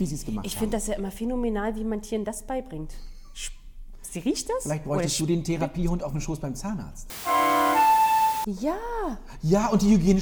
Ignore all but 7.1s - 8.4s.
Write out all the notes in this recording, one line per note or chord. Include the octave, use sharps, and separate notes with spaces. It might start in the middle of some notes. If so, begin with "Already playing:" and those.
D4 E4 B4 F5 F#5 C6
A5